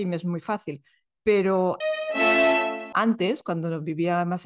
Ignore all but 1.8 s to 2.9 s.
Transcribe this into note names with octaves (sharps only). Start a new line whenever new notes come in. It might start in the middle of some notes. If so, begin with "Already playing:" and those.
Already playing: D#5
A3 C#4 F4 A4 E5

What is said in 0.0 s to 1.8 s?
me es muy fácil, pero